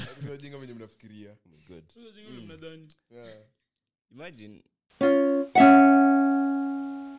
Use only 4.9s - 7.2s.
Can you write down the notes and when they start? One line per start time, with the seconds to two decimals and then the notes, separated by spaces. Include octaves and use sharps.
5.01 C#4 F4
5.55 C#4 E5 F#5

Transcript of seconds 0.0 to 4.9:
Watu wajinga venye mnafikiria. Oh my god Sasa jingo mnadhani. Yeah. imagine